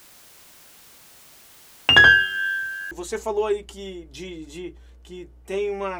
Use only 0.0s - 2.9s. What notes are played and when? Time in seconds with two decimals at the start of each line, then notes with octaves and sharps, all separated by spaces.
1.89 F7
1.96 G#6
2.04 G6